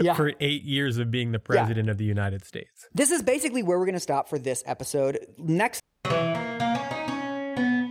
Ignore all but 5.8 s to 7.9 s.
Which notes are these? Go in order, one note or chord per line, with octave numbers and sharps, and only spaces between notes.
F#3
E3
A#3
A#3
C#4
D#4
C#4
B3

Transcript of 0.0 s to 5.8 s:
Yeah. for eight years of being the president of the United States. This is basically where we're going to stop for this episode. Next